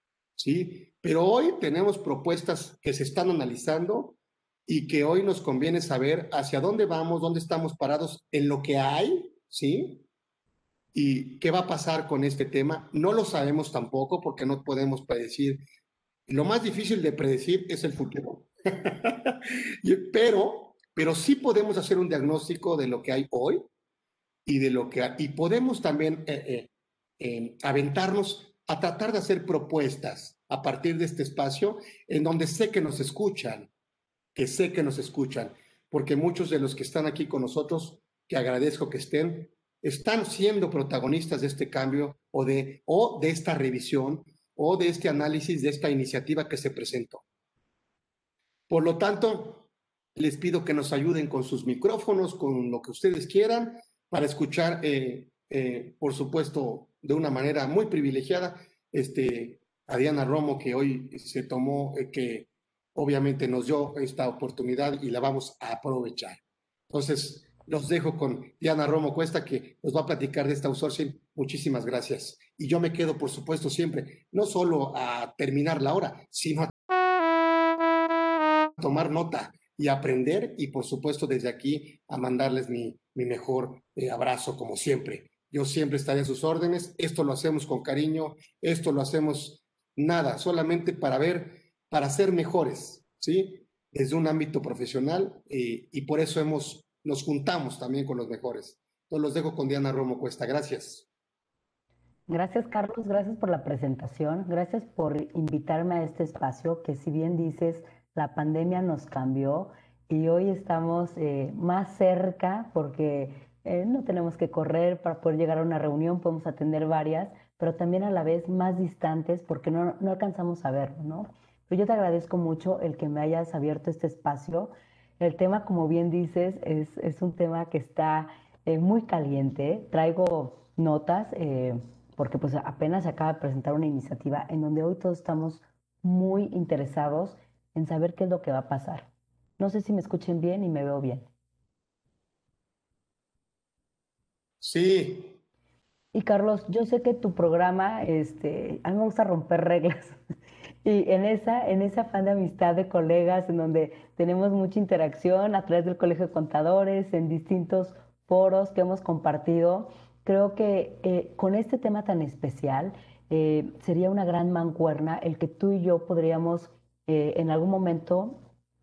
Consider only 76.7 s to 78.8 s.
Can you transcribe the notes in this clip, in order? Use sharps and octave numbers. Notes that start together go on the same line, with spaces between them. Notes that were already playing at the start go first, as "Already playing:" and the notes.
F#4
E4
E4
E4
D#4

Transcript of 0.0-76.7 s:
¿sí? Pero hoy tenemos propuestas que se están analizando y que hoy nos conviene saber hacia dónde vamos, dónde estamos parados en lo que hay, ¿sí? ¿Y qué va a pasar con este tema? No lo sabemos tampoco porque no podemos predecir. Lo más difícil de predecir es el futuro. pero, pero sí podemos hacer un diagnóstico de lo que hay hoy y de lo que y podemos también eh, eh, aventarnos a tratar de hacer propuestas a partir de este espacio en donde sé que nos escuchan, que sé que nos escuchan, porque muchos de los que están aquí con nosotros, que agradezco que estén, están siendo protagonistas de este cambio o de, o de esta revisión o de este análisis de esta iniciativa que se presentó. Por lo tanto, les pido que nos ayuden con sus micrófonos, con lo que ustedes quieran, para escuchar, eh, eh, por supuesto, de una manera muy privilegiada, este, a Diana Romo, que hoy se tomó, eh, que obviamente nos dio esta oportunidad y la vamos a aprovechar. Entonces, los dejo con Diana Romo Cuesta, que nos va a platicar de esta outsourcing. Muchísimas gracias. Y yo me quedo, por supuesto, siempre, no solo a terminar la hora, sino a